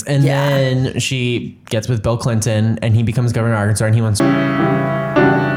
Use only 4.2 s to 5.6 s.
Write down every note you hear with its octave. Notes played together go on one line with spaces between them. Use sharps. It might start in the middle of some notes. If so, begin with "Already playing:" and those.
Already playing: C#3 E3 G3 C#4 E4
C#3 E3 G3
C#3 E3 G3 D4 F#4